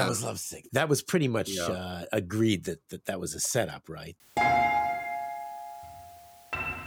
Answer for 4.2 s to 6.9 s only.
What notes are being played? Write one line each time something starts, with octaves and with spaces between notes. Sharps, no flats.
F5 G#5 C7
E7